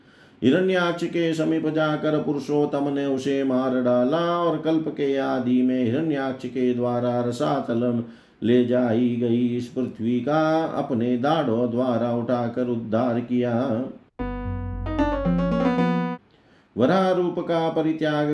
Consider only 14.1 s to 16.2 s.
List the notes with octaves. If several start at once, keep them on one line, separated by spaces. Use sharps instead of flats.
G1 B3
F#2
G1
D#4
G1 D4
C#4
F3 C4
C#4
A#3 C#4
C4
B3
F3 B3